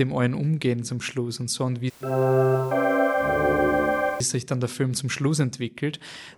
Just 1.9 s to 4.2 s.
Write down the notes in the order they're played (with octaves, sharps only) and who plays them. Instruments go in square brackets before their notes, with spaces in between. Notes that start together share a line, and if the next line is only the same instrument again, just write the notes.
[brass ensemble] C3 [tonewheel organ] G4 E5
[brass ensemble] C#4 B4 E5 [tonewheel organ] C5 D5 G5
[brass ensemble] G#1 D2